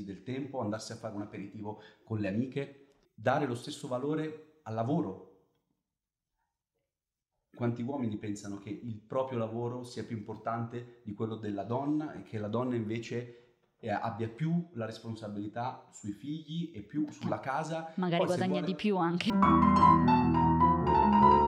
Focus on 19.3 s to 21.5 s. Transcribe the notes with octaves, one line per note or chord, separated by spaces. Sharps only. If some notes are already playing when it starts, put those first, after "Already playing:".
Already playing: G3
E2 C#6
G3 C6
C6
E2 B5
B2
A5
E2
A#5
E2
F3 B5
D2
A#5
A5
G#3 A#5
A#5
D2 B5
A#5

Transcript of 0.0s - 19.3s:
del tempo, andarsi a fare un aperitivo con le amiche, dare lo stesso valore al lavoro. Quanti uomini pensano che il proprio lavoro sia più importante di quello della donna e che la donna invece eh, abbia più la responsabilità sui figli e più sulla casa. Magari Poi guadagna vuole... di più anche